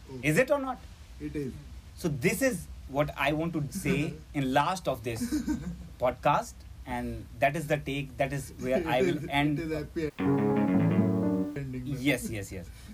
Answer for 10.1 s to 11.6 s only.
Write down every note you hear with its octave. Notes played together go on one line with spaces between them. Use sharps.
F#2
C#3
G#2
C#4
G#2
F#2
A2
E2
F#2
A2
D4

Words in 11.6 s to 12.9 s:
ending. Yes yes yes.